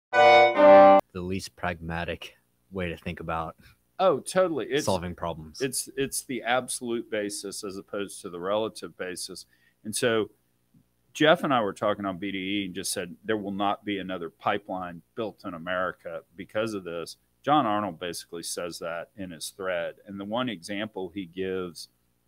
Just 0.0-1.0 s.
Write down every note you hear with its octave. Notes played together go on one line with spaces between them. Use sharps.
A#2 B4 D5 F#5
G3 C4 D4